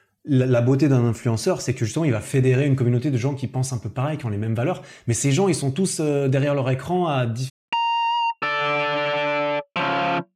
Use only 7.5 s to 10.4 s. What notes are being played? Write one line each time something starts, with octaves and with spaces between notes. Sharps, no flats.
A#5
A4 D5
C#3 F3